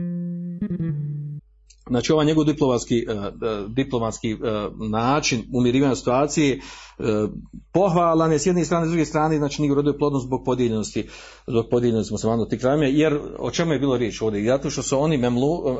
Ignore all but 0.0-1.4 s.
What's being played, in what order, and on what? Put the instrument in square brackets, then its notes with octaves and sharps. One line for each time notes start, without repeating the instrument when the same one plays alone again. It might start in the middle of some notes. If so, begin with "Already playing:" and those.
Already playing: [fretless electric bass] F3
G#3
F3
E3
D3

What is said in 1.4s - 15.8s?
Znači ovaj njegov diplomatski, uh, diplomatski uh, način umirivanja situacije pohvalan je s jedne strane, s druge strane, znači nije urodio plodnost zbog podijeljenosti, zbog podijeljenosti muslimana tih krajima, jer o čemu je bilo riječ ovdje? Zato što su oni memlu,